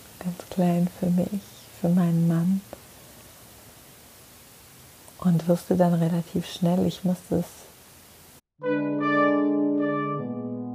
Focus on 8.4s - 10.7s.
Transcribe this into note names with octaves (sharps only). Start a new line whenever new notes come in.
D3 G#3 D4 B4
D5
D5
A#2 G#3 B3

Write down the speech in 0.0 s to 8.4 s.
ganz klein für mich, für meinen Mann. Und wusste dann relativ schnell, ich musste es